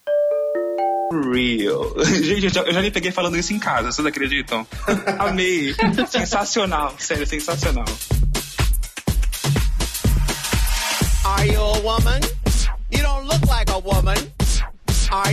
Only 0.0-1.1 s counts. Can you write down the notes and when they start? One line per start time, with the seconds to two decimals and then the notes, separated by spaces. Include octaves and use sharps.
0.07 D5
0.31 A4
0.55 F4
0.78 G5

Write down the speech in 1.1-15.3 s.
real. Gente, eu já, eu já me peguei falando isso em casa, vocês acreditam? Amei. sensacional, sério, sensacional. Are you a woman? You don't look like a woman. Are